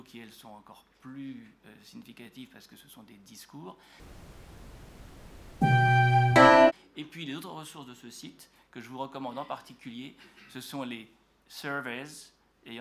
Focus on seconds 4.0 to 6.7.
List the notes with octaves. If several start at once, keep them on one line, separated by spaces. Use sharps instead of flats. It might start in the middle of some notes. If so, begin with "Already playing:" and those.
B2 G5
C4 D4 E4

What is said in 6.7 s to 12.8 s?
Et puis, les autres ressources de ce site, que je vous recommande en particulier, ce sont les surveys, et il y